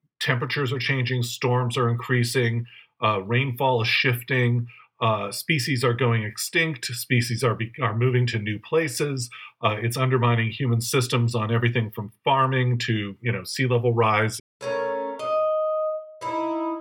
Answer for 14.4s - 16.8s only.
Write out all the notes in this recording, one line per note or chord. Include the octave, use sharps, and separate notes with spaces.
A3 C#4 A#4
D#5
D#4 E4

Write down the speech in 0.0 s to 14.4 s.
temperatures are changing, storms are increasing, uh, rainfall is shifting, uh, species are going extinct, species are, be- are moving to new places. Uh, it's undermining human systems on everything from farming to you know sea level rise